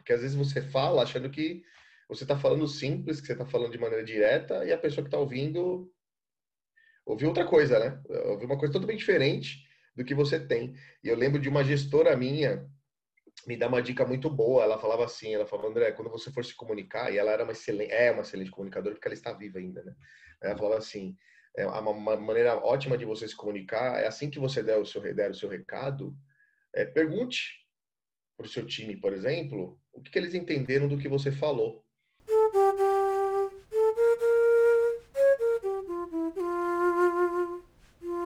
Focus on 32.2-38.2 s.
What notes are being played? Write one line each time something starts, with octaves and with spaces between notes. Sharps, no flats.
A4
G4
G4
A4
A#4
A#4
C#5
A#4
G4
F4
E4
G4
F4
F4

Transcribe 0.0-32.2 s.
Porque às vezes você fala achando que você está falando simples, que você está falando de maneira direta, e a pessoa que está ouvindo ouviu outra coisa, né? Ouviu uma coisa totalmente diferente do que você tem. E eu lembro de uma gestora minha me dar uma dica muito boa. Ela falava assim, ela falava, André, quando você for se comunicar, e ela era uma excelente, é uma excelente comunicadora porque ela está viva ainda, né? Ela falava assim, é uma maneira ótima de você se comunicar é assim que você der o seu, der o seu recado, é, pergunte para o seu time, por exemplo, o que, que eles entenderam do que você falou.